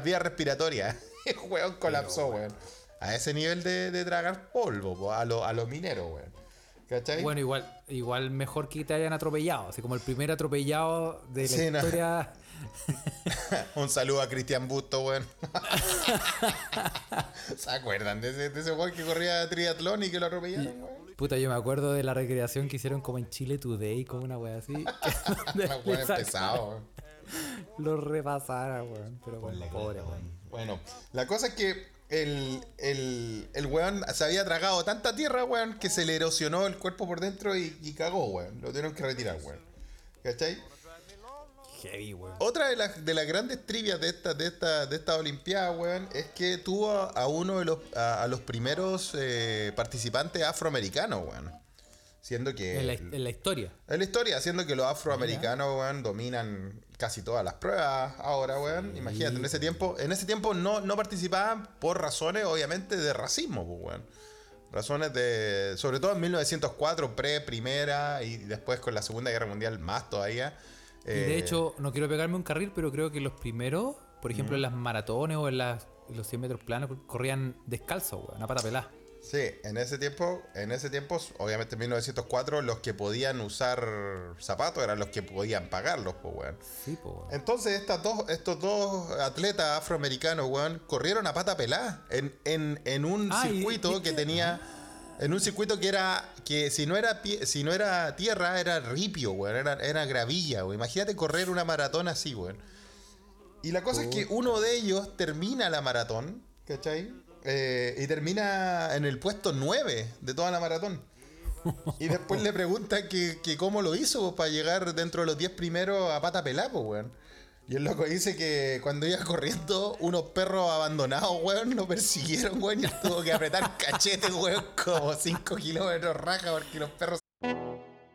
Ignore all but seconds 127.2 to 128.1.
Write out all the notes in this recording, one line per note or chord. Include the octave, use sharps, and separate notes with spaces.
E2 B2 B3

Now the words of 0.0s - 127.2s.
vías respiratorias. El weón colapsó, weón. A ese nivel de, de tragar polvo, po, a los a los mineros, weón. ¿Cachai? Bueno, igual, igual mejor que te hayan atropellado. Así como el primer atropellado de la Sí, no. historia. Un saludo a Cristian Busto, weón. ¿Se acuerdan de ese, de ese weón que corría triatlón y que lo atropellaron, weón? Puta, yo me acuerdo de la recreación que hicieron como en Chile Today, como una wea así. que Los weones pesados, weón. Lo repasara, weón. Pero bueno, pobre, weón. Bueno, la cosa es que el, el, el weón se había tragado tanta tierra, weón, que se le erosionó el cuerpo por dentro y, y cagó, weón. Lo tuvieron que retirar, weón. ¿Cachai? Heavy, weón. Otra de las, de las grandes trivias de esta, de esta, de esta Olimpiada, weón, es que tuvo a, a uno de los, a, a los primeros eh, participantes afroamericanos, weón. Siendo que. En la, en la historia. En la historia, haciendo que los afroamericanos, weón, dominan casi todas las pruebas ahora, weón. Imagínate, en ese tiempo, en ese tiempo no, no participaban por razones, obviamente, de racismo, pues, weón. Razones de. Sobre todo en 1904, pre-primera y después con la Segunda Guerra Mundial, más todavía. Y de Eh, hecho, no quiero pegarme un carril, pero creo que los primeros, por ejemplo, en las maratones o en, las, los 100 metros planos, corrían descalzos, weón, a pata pelada. Sí, en ese tiempo, en ese tiempo, obviamente en 1904, los que podían usar zapatos eran los que podían pagarlos, pues, weón. Sí, po, weón. Entonces estas dos, estos dos atletas afroamericanos, weón, corrieron a pata pelada en, en, en un Ah, circuito y que que- tenía. En un circuito que era. que si no era pie- si no era tierra, era ripio, weón. Era, era gravilla, weón. Imagínate correr una maratón así, weón. Y la cosa es que uno de ellos termina la maratón, ¿cachai? Eh, y termina en el puesto 9 de toda la maratón. Y después le pregunta que, que cómo lo hizo para llegar dentro de los 10 primeros a pata pelada, pues, weón. Y el loco dice que cuando iba corriendo, unos perros abandonados, weón, lo persiguieron, weón, y él tuvo que apretar cachetes, weón, como 5 kilómetros raja porque los perros